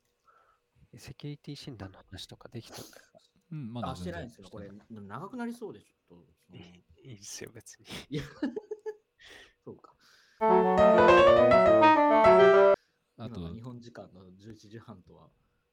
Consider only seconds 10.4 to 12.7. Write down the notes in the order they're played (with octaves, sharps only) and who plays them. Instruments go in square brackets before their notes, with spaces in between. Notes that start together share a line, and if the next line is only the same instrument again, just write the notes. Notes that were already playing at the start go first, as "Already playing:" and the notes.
Already playing: [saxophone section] A3 [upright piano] A4
[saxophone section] F#3
F#3
[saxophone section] A3 [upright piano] D#5
[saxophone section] F3
[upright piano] B4
[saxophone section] A#2 [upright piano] C5
[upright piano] C#5
[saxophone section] A#2 [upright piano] D5
[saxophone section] B3 [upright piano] D#5
[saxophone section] F#3 [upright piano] E5
[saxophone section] A2 [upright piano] D#5
[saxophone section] D#4
D4
A3
[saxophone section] F#3 [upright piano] E5
[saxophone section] G4
G3